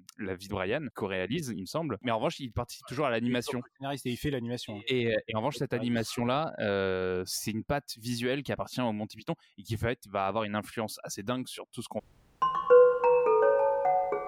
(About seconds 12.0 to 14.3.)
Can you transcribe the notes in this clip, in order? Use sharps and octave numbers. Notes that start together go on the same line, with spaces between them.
C6
C#6
B4
A#5
A4
C#5
A5
F#5
G#4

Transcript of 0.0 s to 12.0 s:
La vie de Brian co-réalise il me semble mais en revanche il participe toujours à l'animation. et il fait l'animation. Et, et en revanche cette animation là euh, c'est une patte visuelle qui appartient au Monty Python et qui fait va avoir une influence assez dingue sur tout ce qu'on